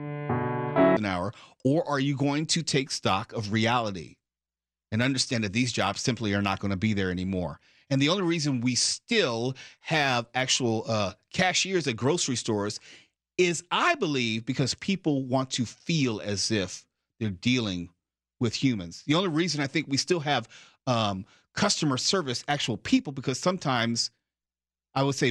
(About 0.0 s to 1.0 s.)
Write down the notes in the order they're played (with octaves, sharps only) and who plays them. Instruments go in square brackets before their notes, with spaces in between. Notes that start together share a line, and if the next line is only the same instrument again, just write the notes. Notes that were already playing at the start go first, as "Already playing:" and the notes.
Already playing: [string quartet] D3
[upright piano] B2
F#3 C#4 E4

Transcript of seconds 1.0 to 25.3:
an hour, or are you going to take stock of reality and understand that these jobs simply are not going to be there anymore? And the only reason we still have actual uh, cashiers at grocery stores is, I believe, because people want to feel as if they're dealing with humans. The only reason I think we still have um, customer service, actual people, because sometimes, I would say